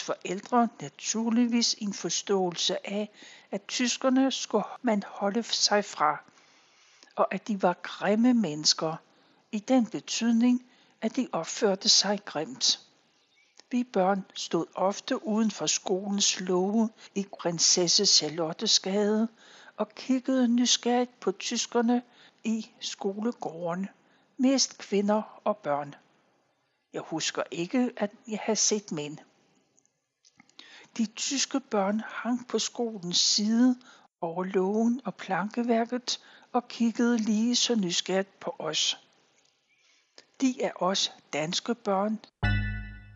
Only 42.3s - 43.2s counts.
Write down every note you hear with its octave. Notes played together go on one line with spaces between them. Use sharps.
G1 G#2 F#6 A6 B6 E7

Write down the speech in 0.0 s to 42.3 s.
forældre naturligvis en forståelse af, at tyskerne skulle man holde sig fra, og at de var grimme mennesker, i den betydning, at de opførte sig grimt. Vi børn stod ofte uden for skolens låge i prinsesse Charlottes gade og kiggede nysgerrigt på tyskerne i skolegården, mest kvinder og børn. Jeg husker ikke, at jeg har set mænd. De tyske børn hang på skolens side over lågen og plankeværket og kiggede lige så nysgerrigt på os. De af os danske børn,